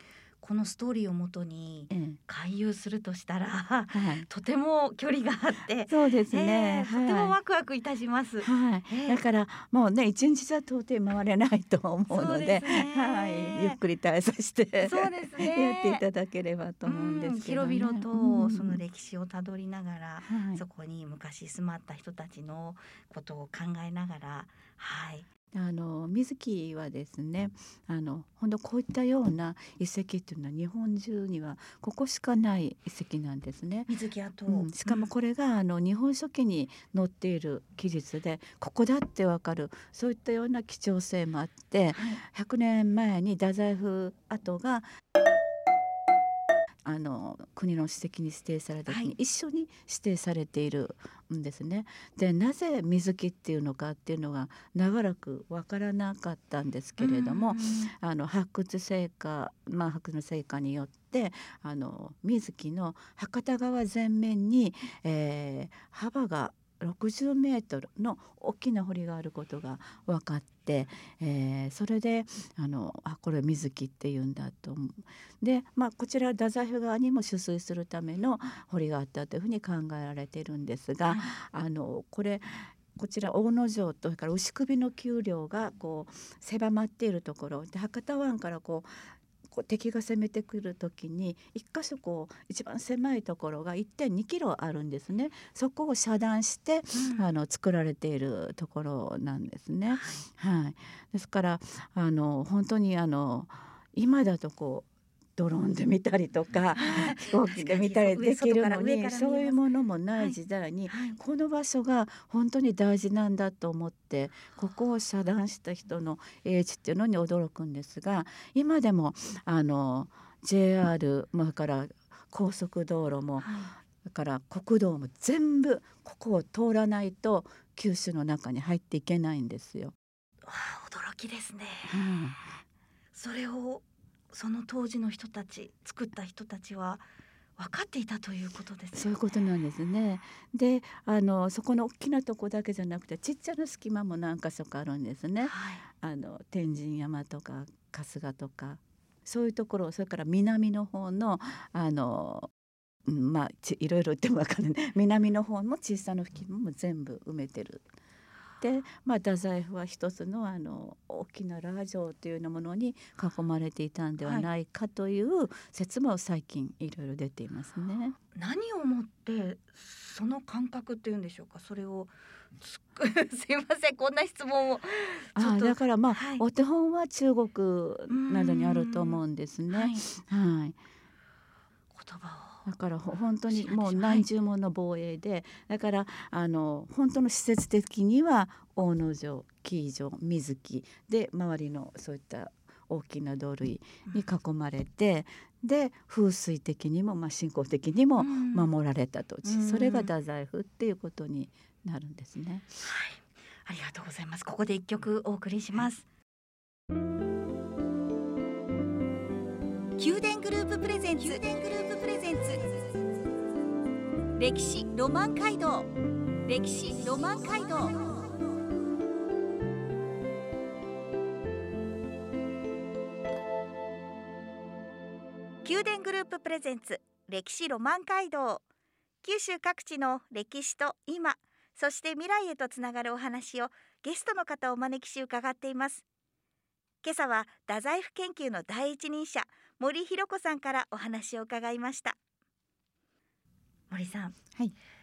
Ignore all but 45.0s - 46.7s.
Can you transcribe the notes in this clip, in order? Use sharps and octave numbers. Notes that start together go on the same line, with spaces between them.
D5
E5
F#5
F#5
E5